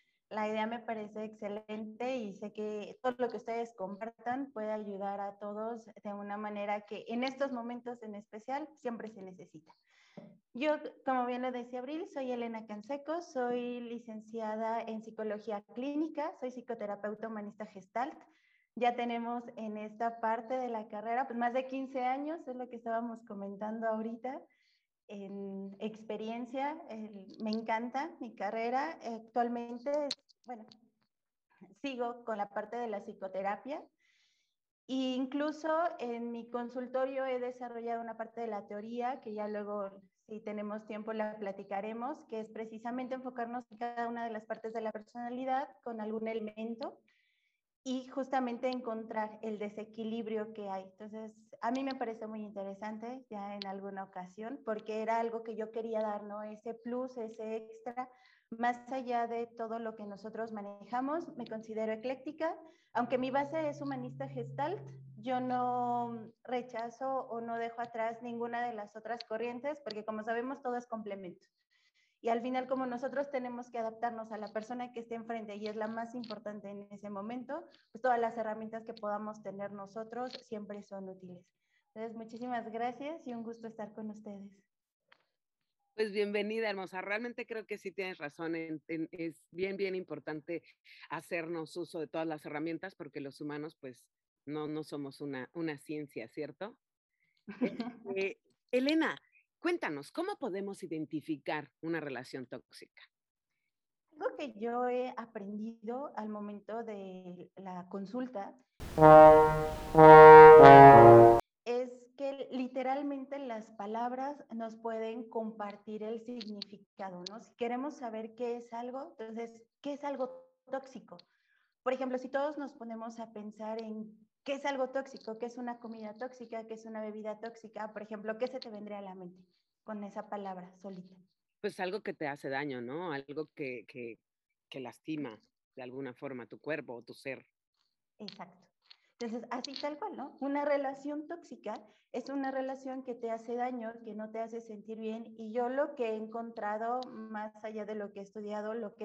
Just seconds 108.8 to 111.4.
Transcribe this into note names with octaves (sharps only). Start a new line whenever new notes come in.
D#3
D#3
C#3
A#2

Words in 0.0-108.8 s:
La idea me parece excelente y sé que todo lo que ustedes compartan puede ayudar a todos de una manera que en estos momentos en especial siempre se necesita. Yo, como bien lo decía Abril, soy Elena Canseco, soy licenciada en psicología clínica, soy psicoterapeuta humanista gestalt, ya tenemos en esta parte de la carrera, pues más de 15 años, es lo que estábamos comentando ahorita, en experiencia, me encanta mi carrera. Actualmente, bueno, sigo con la parte de la psicoterapia. E incluso en mi consultorio he desarrollado una parte de la teoría que ya luego, si tenemos tiempo, la platicaremos, que es precisamente enfocarnos en cada una de las partes de la personalidad con algún elemento y justamente encontrar el desequilibrio que hay. Entonces, a mí me parece muy interesante ya en alguna ocasión, porque era algo que yo quería dar, ¿no? Ese plus, ese extra, más allá de todo lo que nosotros manejamos, me considero ecléctica, aunque mi base es humanista gestalt, yo no rechazo o no dejo atrás ninguna de las otras corrientes, porque como sabemos, todo es complemento. Y al final, como nosotros tenemos que adaptarnos a la persona que esté enfrente y es la más importante en ese momento, pues todas las herramientas que podamos tener nosotros siempre son útiles. Entonces, muchísimas gracias y un gusto estar con ustedes. Pues bienvenida, hermosa. Realmente creo que sí tienes razón. es bien, bien importante hacernos uso de todas las herramientas porque los humanos, pues, no, no somos una, una ciencia, ¿cierto? Este, Elena, Cuéntanos, ¿cómo podemos identificar una relación tóxica? Algo que yo he aprendido al momento de la consulta